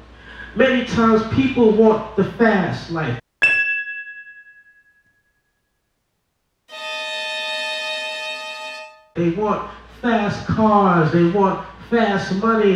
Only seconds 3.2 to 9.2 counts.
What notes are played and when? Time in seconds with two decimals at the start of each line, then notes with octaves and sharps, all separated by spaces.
3.42 G#6 E7
6.72 D#5 A5